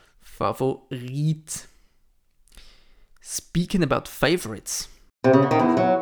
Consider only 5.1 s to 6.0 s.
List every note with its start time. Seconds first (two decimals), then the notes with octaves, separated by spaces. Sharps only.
5.24 C3
5.33 C#3
5.42 D3
5.51 D#3
5.59 E2 E3
5.77 F#3